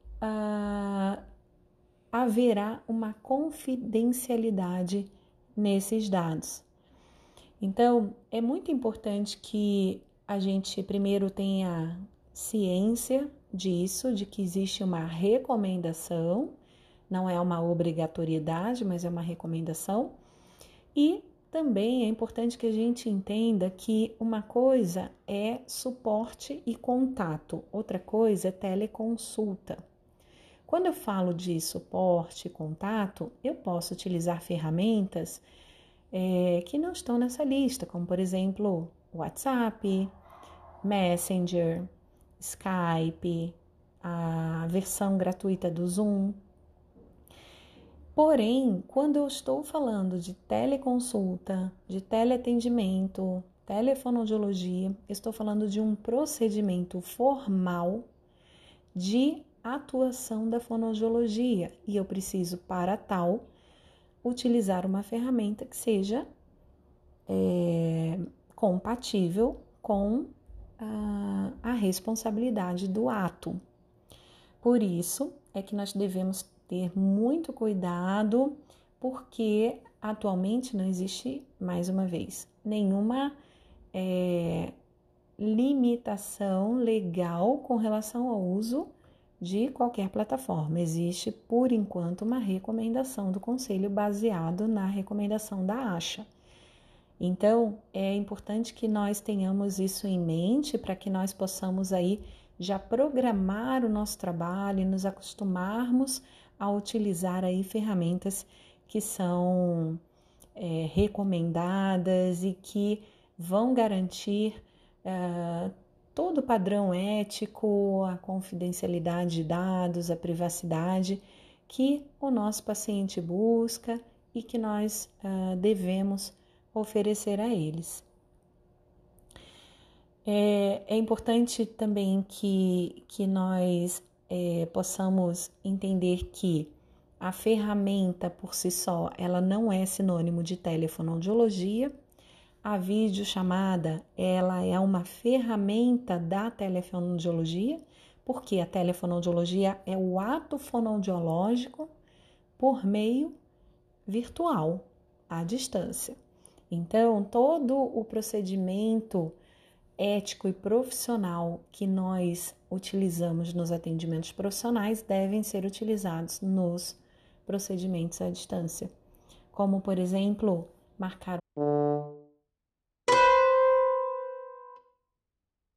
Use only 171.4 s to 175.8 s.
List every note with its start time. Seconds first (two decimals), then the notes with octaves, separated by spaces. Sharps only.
171.57 D3
173.08 B4 C5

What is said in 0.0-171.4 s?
ah, haverá uma confidencialidade nesses dados. Então, é muito importante que a gente primeiro tenha ciência disso, de que existe uma recomendação não é uma obrigatoriedade, mas é uma recomendação. E também é importante que a gente entenda que uma coisa é suporte e contato, outra coisa é teleconsulta. Quando eu falo de suporte contato, eu posso utilizar ferramentas é, que não estão nessa lista, como por exemplo WhatsApp, Messenger, Skype, a versão gratuita do Zoom. Porém, quando eu estou falando de teleconsulta, de teleatendimento, telefonoaudiologia, estou falando de um procedimento formal de atuação da fonoaudiologia e eu preciso, para tal, utilizar uma ferramenta que seja é, compatível com a, a responsabilidade do ato. Por isso é que nós devemos ter muito cuidado, porque atualmente não existe, mais uma vez, nenhuma é, limitação legal com relação ao uso de qualquer plataforma. Existe, por enquanto, uma recomendação do Conselho baseado na recomendação da ASHA. Então, é importante que nós tenhamos isso em mente para que nós possamos aí já programar o nosso trabalho e nos acostumarmos a utilizar aí ferramentas que são é, recomendadas e que vão garantir uh, todo o padrão ético, a confidencialidade de dados, a privacidade que o nosso paciente busca e que nós uh, devemos oferecer a eles. É, é importante também que, que nós é, possamos entender que a ferramenta por si só, ela não é sinônimo de telefonoaudiologia. A videochamada, ela é uma ferramenta da telefonoaudiologia, porque a telefonoaudiologia é o ato fonoaudiológico por meio virtual, à distância. Então, todo o procedimento ético e profissional que nós utilizamos nos atendimentos profissionais devem ser utilizados nos procedimentos à distância, como, por exemplo, marcar